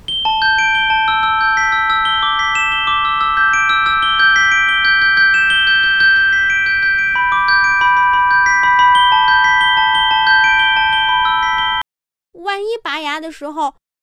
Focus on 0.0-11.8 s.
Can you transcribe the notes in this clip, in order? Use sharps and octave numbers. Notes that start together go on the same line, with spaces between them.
G7
A5
G6
D7
G7
A5
E6
E6
G6
B6
E6
E6
G7
D6
B6
E7
G7
D6
E6
E6
G6
D7
E6
E6
G7
G6
B6
D7
G7
G6
G6
G6
E7
G7
G6
G6
G6
G6
B6
D7
G6
G6
D7
B5
D6
G6
D7
B5
B5
B5
G6
B6
B5
B5
G7
A5
G6
B6
G7
A5
G7
A5
G6
D7
G7
A5
G7
B5
E6
B6
G7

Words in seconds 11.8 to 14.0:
万一拔牙的时候，